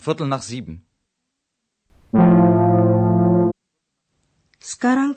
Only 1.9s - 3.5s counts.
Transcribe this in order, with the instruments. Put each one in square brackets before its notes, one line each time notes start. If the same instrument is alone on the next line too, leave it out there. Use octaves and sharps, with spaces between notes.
[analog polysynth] A2 F3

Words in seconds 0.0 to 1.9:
Viertel nach sieben.